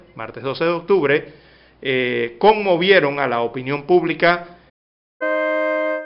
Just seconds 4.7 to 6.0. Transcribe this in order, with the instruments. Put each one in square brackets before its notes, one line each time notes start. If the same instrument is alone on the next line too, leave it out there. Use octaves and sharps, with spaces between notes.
[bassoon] D#4 [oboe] C5